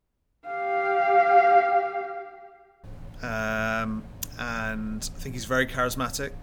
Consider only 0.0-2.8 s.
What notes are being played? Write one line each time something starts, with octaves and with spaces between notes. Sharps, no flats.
G4 F5